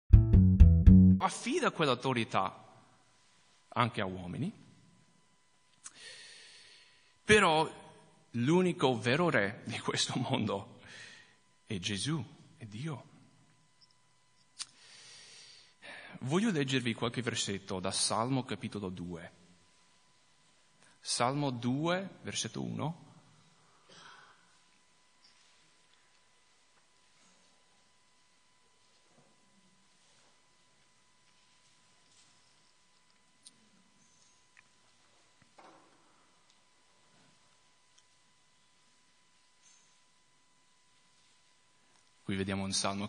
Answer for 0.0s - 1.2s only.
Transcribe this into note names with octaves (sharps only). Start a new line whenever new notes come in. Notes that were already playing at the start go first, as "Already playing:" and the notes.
A2
F#2
E2
F#2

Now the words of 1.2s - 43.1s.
affida quell'autorità anche a uomini. Però l'unico vero re di questo mondo è Gesù, è Dio. Voglio leggervi qualche versetto da Salmo capitolo 2. Salmo 2, versetto 1. Qui vediamo un salmo